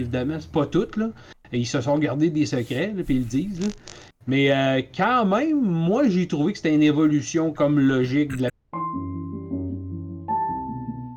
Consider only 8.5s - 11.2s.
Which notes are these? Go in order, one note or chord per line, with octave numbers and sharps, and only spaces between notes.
E3 C6
F#2
E3
G3
F#2
F#2
E3
E3
G3 A5
C2
B2
B2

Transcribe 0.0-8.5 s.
évidemment, c'est pas toute. Là. Et ils se sont gardés des secrets, puis ils le disent. là. Mais euh, quand même, moi, j'ai trouvé que c'était une évolution comme logique de la